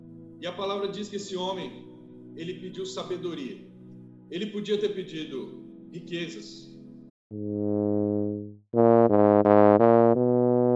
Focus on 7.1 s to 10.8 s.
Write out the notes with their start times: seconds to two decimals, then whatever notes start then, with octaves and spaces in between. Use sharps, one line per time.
7.32 G#2
8.74 A#2
9.10 G#2
9.45 G#2
9.80 A#2
10.16 B2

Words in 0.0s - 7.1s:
E a palavra diz que esse homem, ele pediu sabedoria. Ele podia ter pedido riquezas,